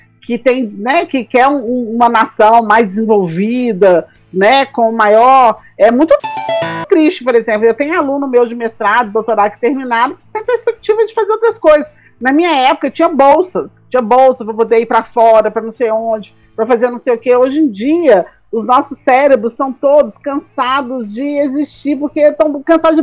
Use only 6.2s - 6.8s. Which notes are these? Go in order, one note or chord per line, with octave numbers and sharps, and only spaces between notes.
A5
G5
E5
A2 E3